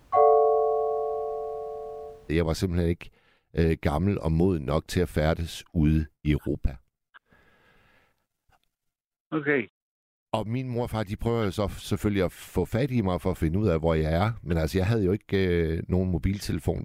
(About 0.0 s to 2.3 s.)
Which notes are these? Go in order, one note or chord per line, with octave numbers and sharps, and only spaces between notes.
A4 D5 F5 F#5 C#6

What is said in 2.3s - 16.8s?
at jeg var simpelthen ikke øh, gammel og moden nok til at færdes ude i Europa. Okay og min mor og far, de prøver jo så selvfølgelig at få fat i mig for at finde ud af, hvor jeg er. Men altså, jeg havde jo ikke øh, nogen mobiltelefon.